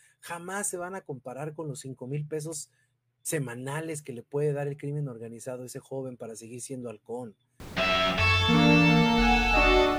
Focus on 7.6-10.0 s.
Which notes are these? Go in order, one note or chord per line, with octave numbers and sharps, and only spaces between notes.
F#2 E5
F#2 A4 C#6 G#6
E3 A#3 D4
A#3
F1 F#5 G#5
D4 F#4 D#5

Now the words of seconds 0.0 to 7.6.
jamás se van a comparar con los 5 mil pesos semanales que le puede dar el crimen organizado a ese joven para seguir siendo halcón.